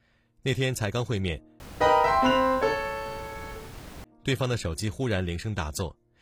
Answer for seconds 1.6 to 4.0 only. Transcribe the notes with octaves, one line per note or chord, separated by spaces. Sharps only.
A#4 B4 D#5 G5 A#5 B5
E5 G5 C6
C4 C5 B5 F#6 F7
A4 C#5